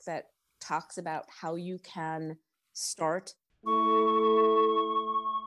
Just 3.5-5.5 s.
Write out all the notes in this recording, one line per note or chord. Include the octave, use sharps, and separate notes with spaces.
A3 E4 A4 C#6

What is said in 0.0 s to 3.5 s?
that talks about how you can start